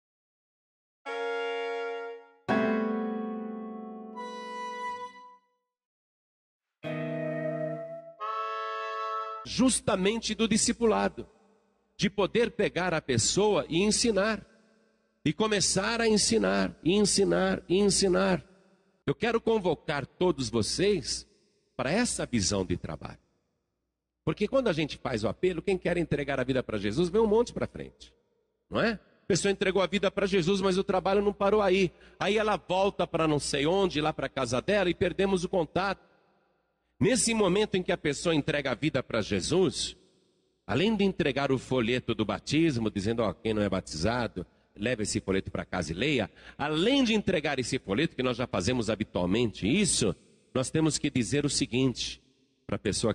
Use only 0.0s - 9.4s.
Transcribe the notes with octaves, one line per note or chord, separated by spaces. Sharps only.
C#4 A#4 F5
G3 A3 B3 C4 F#4 E5 G#6
B4 B5
D#3 B3 D#5 E5
A4 C#5 E5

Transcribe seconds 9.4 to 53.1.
justamente do discipulado, de poder pegar a pessoa e ensinar, e começar a ensinar, e ensinar, e ensinar. Eu quero convocar todos vocês para essa visão de trabalho. Porque quando a gente faz o apelo, quem quer entregar a vida para Jesus vem um monte para frente, não é? A pessoa entregou a vida para Jesus, mas o trabalho não parou aí. Aí ela volta para não sei onde, lá para casa dela, e perdemos o contato. Nesse momento em que a pessoa entrega a vida para Jesus, além de entregar o folheto do batismo, dizendo, ó, quem não é batizado, leve esse folheto para casa e leia, além de entregar esse folheto, que nós já fazemos habitualmente isso, nós temos que dizer o seguinte para a pessoa